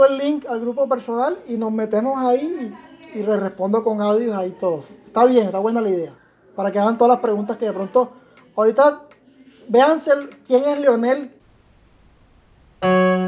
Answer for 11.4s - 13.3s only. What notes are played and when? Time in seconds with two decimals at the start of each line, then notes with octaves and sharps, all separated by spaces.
12.83 F#3 C#5